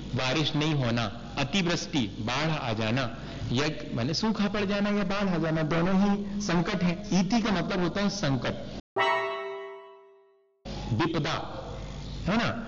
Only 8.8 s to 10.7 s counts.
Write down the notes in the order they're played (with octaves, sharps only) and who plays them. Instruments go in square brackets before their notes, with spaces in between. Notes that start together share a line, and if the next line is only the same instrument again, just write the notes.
[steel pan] G4 E5 A#5 B5 C#6 E6